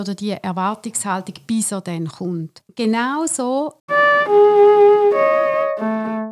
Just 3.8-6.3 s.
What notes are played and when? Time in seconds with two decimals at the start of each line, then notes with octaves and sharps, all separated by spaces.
3.91 D5
4.30 G#4
5.14 C#5 D#5
5.79 A3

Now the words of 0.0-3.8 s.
oder die Erwartungshaltung, bis er dann kommt. Genau so